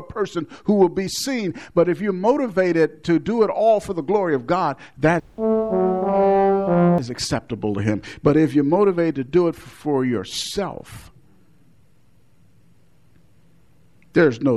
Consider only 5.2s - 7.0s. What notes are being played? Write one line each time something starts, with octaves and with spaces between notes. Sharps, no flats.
A3
F#3
G3
F3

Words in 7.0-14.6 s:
is acceptable to Him. But if you're motivated to do it for yourself, There's no